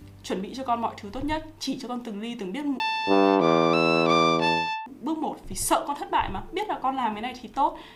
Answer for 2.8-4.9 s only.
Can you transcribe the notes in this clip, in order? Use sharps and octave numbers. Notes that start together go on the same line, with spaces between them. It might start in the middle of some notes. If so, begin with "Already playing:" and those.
Already playing: A5
G2
E2 D6
E6
D6
A5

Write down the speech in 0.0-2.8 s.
chuẩn bị cho con mọi thứ tốt nhất, chỉ cho con từng ly, từng biết